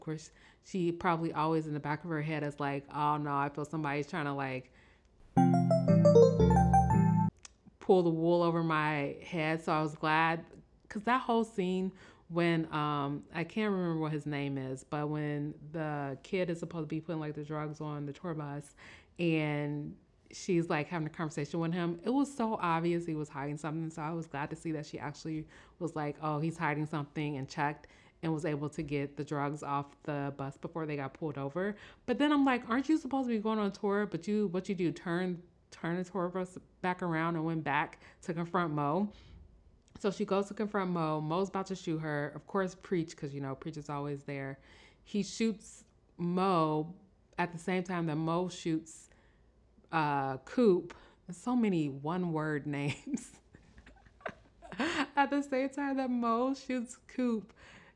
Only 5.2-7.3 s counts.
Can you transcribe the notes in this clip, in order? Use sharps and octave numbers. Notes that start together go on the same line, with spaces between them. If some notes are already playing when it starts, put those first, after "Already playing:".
C3 F3 C4 G5
F5
E5
A2 E3 G3 D5
D5
A#4
C5
D2 C3 F3 A4
A5
G5
G5
A2 E3 G3 A5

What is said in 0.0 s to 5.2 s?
course she probably always in the back of her head is like, oh no, I feel somebody's trying to like